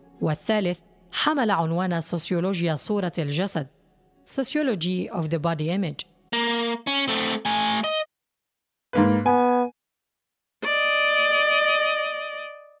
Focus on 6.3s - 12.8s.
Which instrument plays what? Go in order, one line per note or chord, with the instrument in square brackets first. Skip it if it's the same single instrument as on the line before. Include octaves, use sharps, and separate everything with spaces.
[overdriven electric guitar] A#3
C#4
A3 C4
A3 G#5
D#5
[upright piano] G#2 A#3 B4
[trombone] B3 [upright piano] G#5
[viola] D5 D#5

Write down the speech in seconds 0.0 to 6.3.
والثالث حمل عنوان سوسيولوجيا صورة الجسد. Sociology of the Body Image.